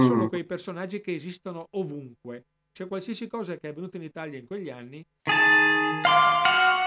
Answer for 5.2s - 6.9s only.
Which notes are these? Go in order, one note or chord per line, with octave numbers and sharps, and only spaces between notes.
D#3 G#4 A5
F5 C6 D6
F#4 F#5 F6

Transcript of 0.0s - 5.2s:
sono quei personaggi che esistono ovunque. Cioè qualsiasi cosa che è avvenuta in Italia in quegli anni